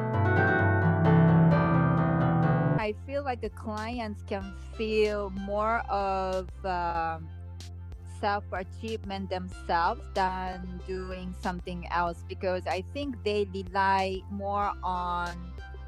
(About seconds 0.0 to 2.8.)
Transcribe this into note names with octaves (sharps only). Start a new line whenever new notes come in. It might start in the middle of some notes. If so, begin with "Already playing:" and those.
Already playing: B2 A3
G2 E4
F#4
F#3 A3 G4
F#4
G2
E3 G3
C2 A4
C3 F#3
E2 D5
C3 G3
C2
B2 G3
D2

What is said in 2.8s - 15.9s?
I feel like the clients can feel more of um, self achievement themselves than doing something else because I think they rely more on